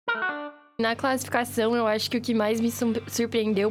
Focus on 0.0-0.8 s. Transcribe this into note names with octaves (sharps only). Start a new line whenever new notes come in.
A#4
A3
F#4
D4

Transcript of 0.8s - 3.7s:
na classificação, eu acho que o que mais me surpreendeu